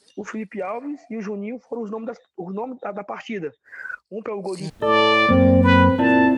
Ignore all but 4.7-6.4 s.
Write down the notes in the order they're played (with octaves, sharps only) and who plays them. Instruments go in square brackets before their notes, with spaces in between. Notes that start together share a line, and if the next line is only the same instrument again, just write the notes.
[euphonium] A2 [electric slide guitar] A4 [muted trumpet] D5
[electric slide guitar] F#2 A#3 [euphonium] C4
[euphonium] C4 [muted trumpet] B4
[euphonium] A#2 [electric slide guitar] C4 E4 D5 [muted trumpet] A5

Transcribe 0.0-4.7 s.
O Felipe Alves e o Juninho foram os nomes, das, os nomes da, da partida. Um pelo gol de uhum.